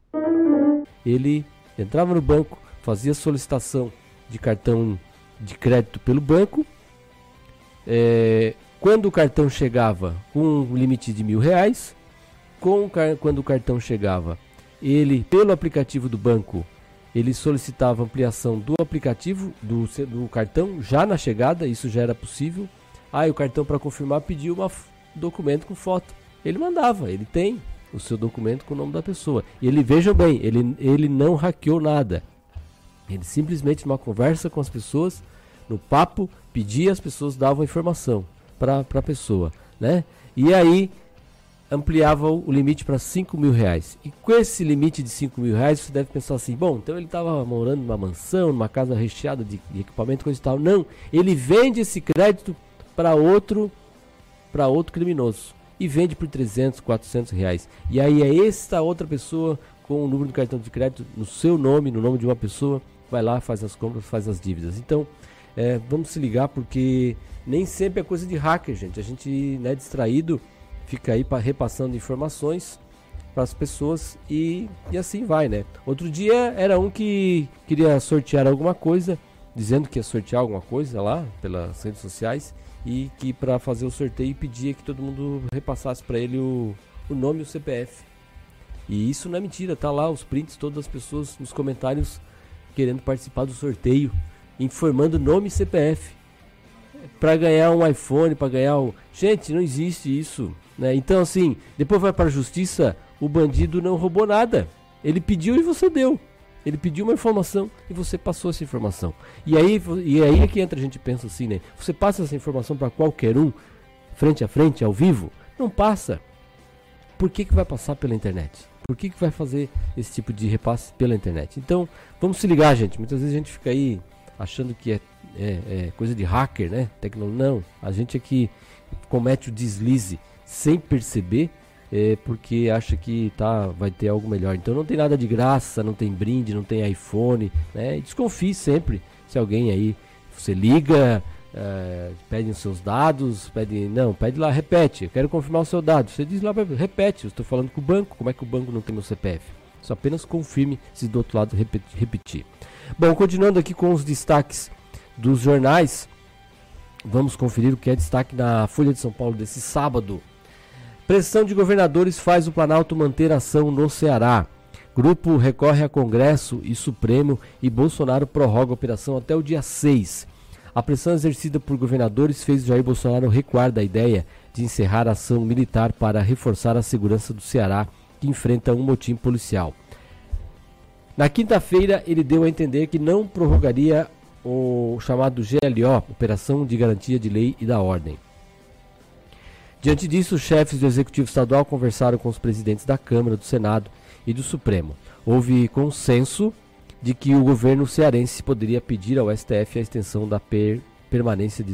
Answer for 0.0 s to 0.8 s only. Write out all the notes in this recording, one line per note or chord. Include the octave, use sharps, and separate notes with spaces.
D#4
E4
E4
D4
C#4
D4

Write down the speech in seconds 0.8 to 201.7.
Ele entrava no banco, fazia solicitação de cartão de crédito pelo banco. É, quando o cartão chegava com um limite de mil reais, com, quando o cartão chegava, ele pelo aplicativo do banco ele solicitava ampliação do aplicativo, do, do cartão, já na chegada, isso já era possível. Aí o cartão para confirmar pediu um documento com foto. Ele mandava, ele tem o seu documento com o nome da pessoa. E ele, vejam bem, ele, ele não hackeou nada. Ele simplesmente, numa conversa com as pessoas, no papo, pedia, as pessoas davam informação para a pessoa. Né? E aí ampliava o limite para 5 mil reais. E com esse limite de 5 mil reais, você deve pensar assim: bom, então ele estava morando numa mansão, numa casa recheada de, de equipamento, coisa e tal. Não, ele vende esse crédito para outro, para outro criminoso e vende por 300, 400 reais. E aí é esta outra pessoa com o número do cartão de crédito no seu nome, no nome de uma pessoa, vai lá, faz as compras, faz as dívidas. Então, é, vamos se ligar porque nem sempre é coisa de hacker, gente. A gente é né, distraído fica aí repassando informações para as pessoas e, e assim vai, né? Outro dia era um que queria sortear alguma coisa, dizendo que ia sortear alguma coisa lá pelas redes sociais e que para fazer o sorteio pedia que todo mundo repassasse para ele o, o nome e o CPF. E isso não é mentira, tá lá os prints, todas as pessoas nos comentários querendo participar do sorteio, informando nome e CPF. Para ganhar um iPhone, para ganhar o. Gente, não existe isso. Né? Então, assim, depois vai para a justiça, o bandido não roubou nada. Ele pediu e você deu. Ele pediu uma informação e você passou essa informação. E aí, e aí é que entra a gente pensa assim, né? Você passa essa informação para qualquer um, frente a frente, ao vivo? Não passa. Por que, que vai passar pela internet? Por que, que vai fazer esse tipo de repasse pela internet? Então, vamos se ligar, gente. Muitas vezes a gente fica aí achando que é, é, é coisa de hacker, né? Tecno... Não, a gente aqui comete o deslize sem perceber, é, porque acha que tá, vai ter algo melhor. Então não tem nada de graça, não tem brinde, não tem iPhone, né? Desconfie sempre se alguém aí você liga, é, pede os seus dados, pede não, pede lá, repete, eu quero confirmar o seu dado. Você diz lá, repete, eu estou falando com o banco, como é que o banco não tem meu CPF? Só apenas confirme se do outro lado repetir. Bom, continuando aqui com os destaques dos jornais, vamos conferir o que é destaque na Folha de São Paulo desse sábado. Pressão de governadores faz o Planalto manter ação no Ceará. Grupo recorre a Congresso e Supremo e Bolsonaro prorroga a operação até o dia 6. A pressão exercida por governadores fez Jair Bolsonaro recuar da ideia de encerrar a ação militar para reforçar a segurança do Ceará, que enfrenta um motim policial. Na quinta-feira, ele deu a entender que não prorrogaria o chamado GLO, Operação de Garantia de Lei e da Ordem. Diante disso, os chefes do Executivo Estadual conversaram com os presidentes da Câmara, do Senado e do Supremo. Houve consenso de que o governo cearense poderia pedir ao STF a extensão da per permanência de